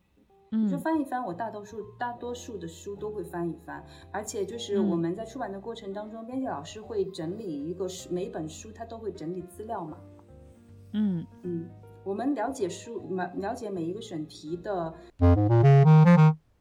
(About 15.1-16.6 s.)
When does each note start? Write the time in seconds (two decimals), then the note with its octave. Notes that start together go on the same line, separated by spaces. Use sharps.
15.21 F2
15.36 G#2
15.49 A#2
15.63 C#3
15.85 D#3
16.05 F3
16.17 D#3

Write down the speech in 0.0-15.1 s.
嗯，你说翻一翻，我大多数大多数的书都会翻一翻，而且就是我们在出版的过程当中，编辑老师会整理一个书，每本书他都会整理资料嘛。嗯嗯，我们了解书，了了解每一个选题的，